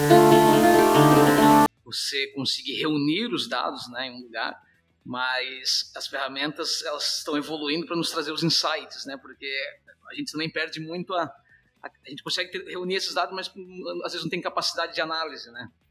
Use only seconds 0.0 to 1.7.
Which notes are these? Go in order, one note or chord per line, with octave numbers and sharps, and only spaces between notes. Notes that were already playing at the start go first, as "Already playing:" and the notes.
Already playing: D3
A3 F4
A3 F4
D#4
A3
F4
A3 G4
D3 D#4
D3 C4
C4
A3 D4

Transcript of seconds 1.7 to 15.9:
você conseguir reunir os dados né, em um lugar, mas as ferramentas elas estão evoluindo para nos trazer os insights, né, porque a gente também perde muito a, a, a gente consegue ter, reunir esses dados, mas às vezes não tem capacidade de análise, né?